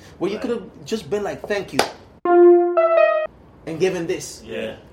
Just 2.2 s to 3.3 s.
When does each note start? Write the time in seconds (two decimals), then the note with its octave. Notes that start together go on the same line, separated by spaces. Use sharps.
2.25 F4
2.77 E5
2.97 D#5